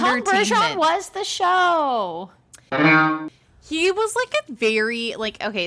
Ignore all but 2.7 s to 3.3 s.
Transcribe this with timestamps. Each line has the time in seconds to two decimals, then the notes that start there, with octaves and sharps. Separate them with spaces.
2.72 C3
2.78 D3
2.83 D#3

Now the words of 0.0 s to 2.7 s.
Bergeron was the show.